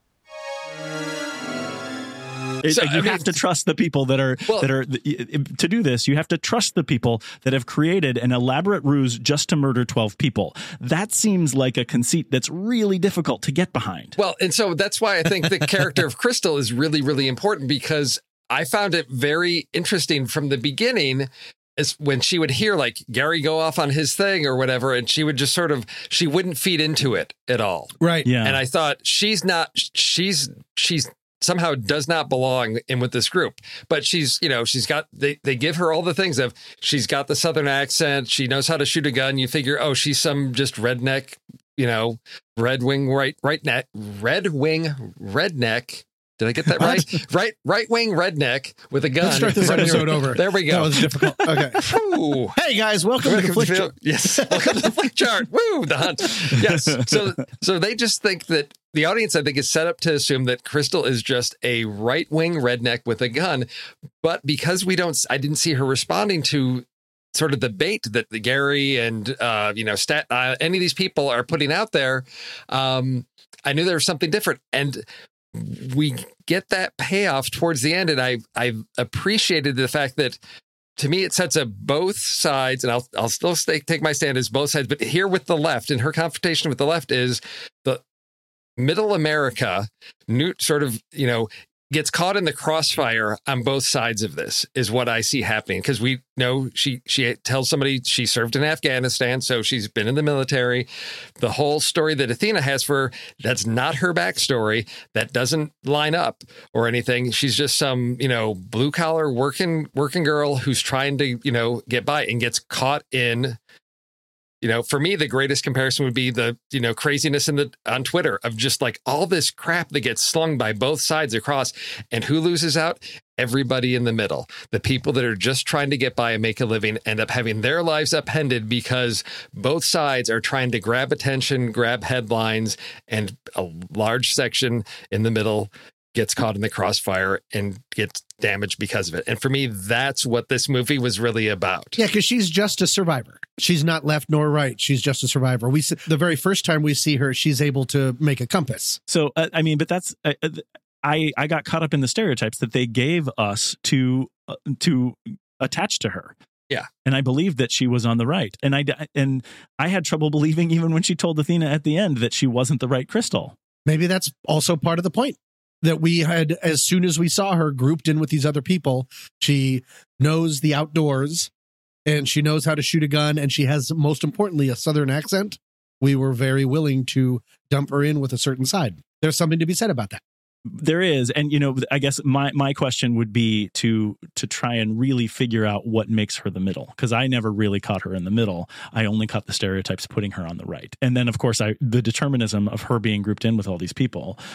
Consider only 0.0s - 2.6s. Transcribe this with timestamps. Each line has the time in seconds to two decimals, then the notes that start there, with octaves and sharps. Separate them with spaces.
0.23 C#5 D#5 G#5 A#5 C#6
0.62 D#3 D4 F6 G#6 B6
1.29 A2 C3 B3 E5 C#6 F6
1.62 C4 G#6 A6
2.11 C3 G#5 D#6 E6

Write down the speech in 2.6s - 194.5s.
It- So, you I mean, have to trust the people that are Well- that are to do this. You have to trust the people that have created an elaborate ruse just to murder twelve people. That seems like a conceit that's really difficult to get behind. Well, and so that's why I think the character of Crystal is really, really important because I found it very interesting from the beginning. Is when she would hear like Gary go off on his thing or whatever, and she would just sort of she wouldn't feed into it at all. right. Yeah. And I thought she's not she's she's somehow does not belong in with this group. But she's, you know, she's got they they give her all the things of she's got the southern accent, she knows how to shoot a gun. You figure, oh, she's some just redneck, you know, red wing right right neck red wing redneck. Did I get that right? right right wing redneck with a gun. Let's start this episode over. There we go. That was difficult. Okay. Hey guys, welcome, to the Flickchart. Yes, welcome to the Flickchart. Woo, the hunt. Yes. So, so they just think that the audience, I think, is set up to assume that Crystal is just a right wing redneck with a gun. But because we don't, I didn't see her responding to sort of the bait that the Gary and uh, you know Stat, uh, any of these people are putting out there. Um, I knew there was something different, and we get that payoff towards the end, and I I appreciated the fact that to me it sets up both sides, and I'll I'll still stay, take my stand as both sides, but here with the left and her confrontation with the left is the middle America, new sort of you know gets caught in the crossfire on both sides of this is what I see happening. Because we know she she tells somebody she served in Afghanistan so she's been in the military. The whole story that Athena has for her that's not her backstory that doesn't line up or anything. She's just some you know blue collar working working girl who's trying to you know get by and gets caught in you know, for me, the greatest comparison would be the, you know, craziness in the on Twitter of just like all this crap that gets slung by both sides across. And who loses out? Everybody in the middle. The people that are just trying to get by and make a living end up having their lives upended because both sides are trying to grab attention, grab headlines, and a large section in the middle gets caught in the crossfire and gets damaged because of it. And for me, that's what this movie was really about. Yeah, because she's just a survivor. She's not left nor right. She's just a survivor. We s- the very first time we see her, she's able to make a compass. So uh, I mean, but that's uh, uh, I I got caught up in the stereotypes that they gave us to uh, to attach to her. Yeah. and I believed that she was on the right, and I and I had trouble believing even when she told Athena at the end that she wasn't the right crystal. Maybe that's also part of the point that we had as soon as we saw her grouped in with these other people. She knows the outdoors and she knows how to shoot a gun and she has most importantly a southern accent. We were very willing to dump her in with a certain side. There's something to be said about that. There is, and you know, I guess my my question would be to to try and really figure out what makes her the middle, because I never really caught her in the middle. I only caught the stereotypes putting her on the right, and then of course, I the determinism of her being grouped in with all these people